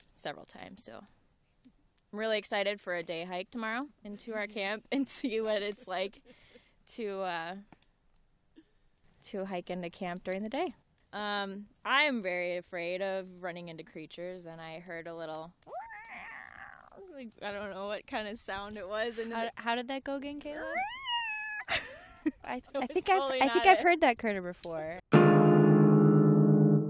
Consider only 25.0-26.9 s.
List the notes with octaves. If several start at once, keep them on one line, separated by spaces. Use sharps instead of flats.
D3 D#3 G#3 F4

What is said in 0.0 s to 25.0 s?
several times. So I'm really excited for a day hike tomorrow into our camp and see what it's like to uh, to hike into camp during the day. Um, I'm very afraid of running into creatures, and I heard a little. Like, I don't know what kind of sound it was, and How, how did that go again, Kayla? I, I think I've totally I not think I've heard that critter before.